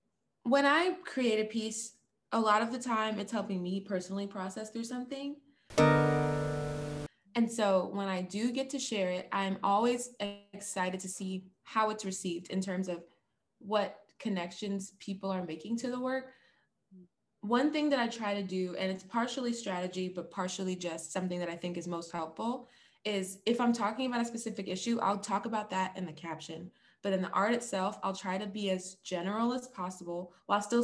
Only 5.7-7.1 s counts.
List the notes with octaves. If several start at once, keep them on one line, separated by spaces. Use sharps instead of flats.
D3 B3 A#4 D#5